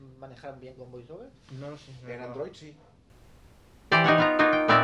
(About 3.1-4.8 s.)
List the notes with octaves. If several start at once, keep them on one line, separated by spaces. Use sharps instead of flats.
E3 G4 C5 D5
D#4 C5 C#5 F#5
B3 F4 A#5
A#3 D#4 F4 F#4
G5
A#2 B3 C4 A#4 D5 E5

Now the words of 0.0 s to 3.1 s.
manejar bien con VoiceOver? No lo sé. En Android sí.